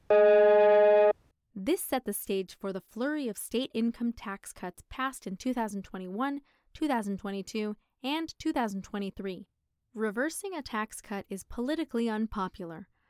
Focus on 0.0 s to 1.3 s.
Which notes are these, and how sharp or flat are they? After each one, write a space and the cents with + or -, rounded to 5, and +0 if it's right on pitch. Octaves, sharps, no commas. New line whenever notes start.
G#4 +25 D#5 +0 G#5 +25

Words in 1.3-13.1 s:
This set the stage for the flurry of state income tax cuts passed in 2021, 2022, and 2023. Reversing a tax cut is politically unpopular,